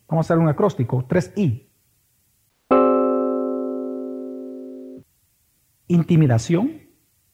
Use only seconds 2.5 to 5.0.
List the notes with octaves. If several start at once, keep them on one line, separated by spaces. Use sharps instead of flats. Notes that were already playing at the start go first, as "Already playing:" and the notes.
C4 F#4 G#4 C5 D5 E6